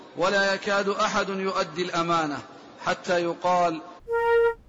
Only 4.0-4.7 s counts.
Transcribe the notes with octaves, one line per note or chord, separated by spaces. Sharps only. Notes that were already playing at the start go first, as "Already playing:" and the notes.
A#4